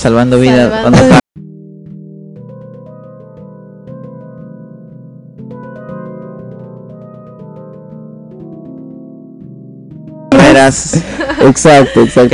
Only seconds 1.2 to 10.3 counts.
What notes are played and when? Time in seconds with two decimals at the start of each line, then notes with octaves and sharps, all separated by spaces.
1.36 D#3 G3
1.86 D#3 G3
2.36 B2 A3 B4
2.49 C5
2.61 C5
2.74 B4
2.86 D#3 A3 D#5
3.04 C5
3.20 A4
3.37 D#3 G3 B4
3.87 C3 E3 A3 C5
4.04 B4
4.21 D#5
4.38 D#3 F#3 A3
4.88 C3 E3 A3
5.38 C3 F#3 A3 A4
5.51 B4
5.63 C5
5.76 D#5
5.89 D#3 F#3 A3 C5
6.06 B4
6.22 G4
6.39 B2 F#3 A3 G4
6.51 A4
6.59 C5
6.64 B4
6.77 C5
6.89 D#3 F#3 A3 D#5
7.02 D#5
7.14 D#5
7.27 B4
7.39 D#3 G3 A4
7.56 C5
7.73 A4
7.90 D#3 A3
8.31 F#4
8.40 D#3 F#3 A3 E4
8.53 D#4
8.65 C4
8.78 C4
8.90 D#3 A3
9.41 C3 D#3 G3
9.91 D#3 A3 D#4
10.08 D#4